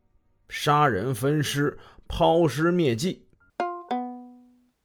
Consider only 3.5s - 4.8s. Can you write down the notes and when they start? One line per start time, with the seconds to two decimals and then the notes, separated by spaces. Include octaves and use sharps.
3.60 F4
3.91 B3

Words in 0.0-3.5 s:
杀人分尸、抛尸灭迹，